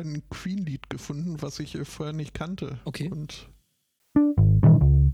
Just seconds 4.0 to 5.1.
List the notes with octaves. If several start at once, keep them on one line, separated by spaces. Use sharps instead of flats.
D4
G#1
G2 A#2 D#3 E3
C#2